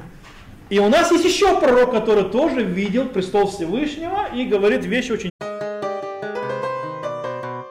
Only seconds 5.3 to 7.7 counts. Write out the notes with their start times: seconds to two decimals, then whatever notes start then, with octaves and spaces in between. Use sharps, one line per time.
5.41 G#3 D#5
5.61 G#3
5.82 G4 D5
6.02 G4
6.22 G#3
6.35 B4
6.43 C3
6.49 C5
6.62 C3 C5
6.83 D#3
7.03 B2 D5
7.24 B2 C5
7.43 B2